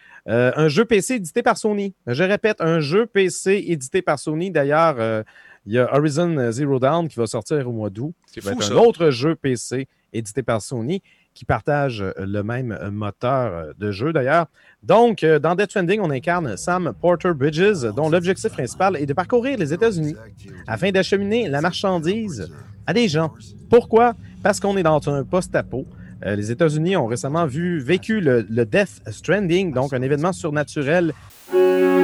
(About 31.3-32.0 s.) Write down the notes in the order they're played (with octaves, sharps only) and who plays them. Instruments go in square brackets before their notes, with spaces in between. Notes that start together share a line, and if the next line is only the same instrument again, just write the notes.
[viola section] F#3 C#4 F#4